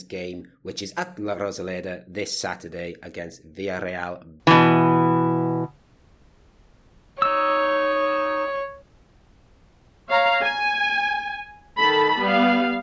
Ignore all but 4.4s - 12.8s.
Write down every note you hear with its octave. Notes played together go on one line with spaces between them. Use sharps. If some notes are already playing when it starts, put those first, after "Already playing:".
B2 E3
D#4 C#5 E6
C#5 F5 A#5
G#5
D#3 A4 A5 B5
G3 B3 F5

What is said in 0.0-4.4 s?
game, which is at La Rosaleda this Saturday against Villarreal